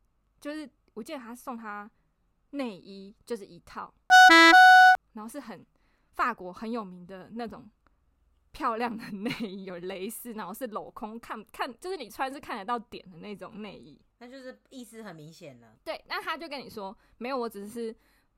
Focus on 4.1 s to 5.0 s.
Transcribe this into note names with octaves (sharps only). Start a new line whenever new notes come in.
F#5
E4
F#5